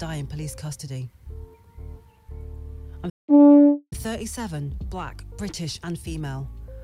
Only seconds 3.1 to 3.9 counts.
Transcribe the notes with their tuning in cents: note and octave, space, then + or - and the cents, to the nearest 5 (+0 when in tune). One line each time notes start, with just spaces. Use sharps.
D4 -30